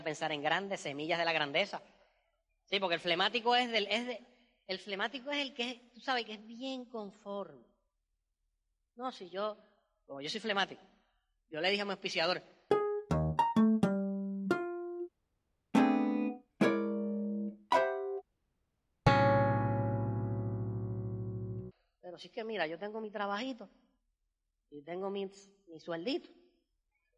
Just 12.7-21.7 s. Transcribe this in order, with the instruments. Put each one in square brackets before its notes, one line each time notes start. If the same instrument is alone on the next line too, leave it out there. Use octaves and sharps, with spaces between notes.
[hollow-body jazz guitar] G#4
D#2
A#5
A3
G3
F4
A3 B3 C4 D4 G#4
G#3 E4 A#4 C#5 D5
G4 C5 E5 F#5 B5
[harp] B1 [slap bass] A2 C3 [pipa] C#4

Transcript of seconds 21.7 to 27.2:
pero es que mira, yo tengo mi trabajito y tengo mi, mi sueldito,